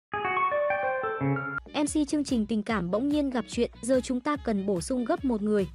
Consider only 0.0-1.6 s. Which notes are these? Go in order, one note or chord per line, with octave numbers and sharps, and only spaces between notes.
G#4
F#4
C#6
D5
G5
C5
A4
C#3
F6